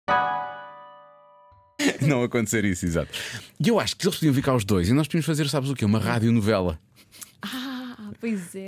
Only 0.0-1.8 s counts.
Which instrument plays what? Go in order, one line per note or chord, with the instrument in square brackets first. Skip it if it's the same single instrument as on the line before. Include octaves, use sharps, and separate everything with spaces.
[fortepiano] D5 B5 D#6 [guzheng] F#5 G#5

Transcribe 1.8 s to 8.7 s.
não acontecer isso, exato. E eu acho que eles podiam cá os dois e nós podíamos fazer, sabes o quê? Uma radionovela. Ah, pois é.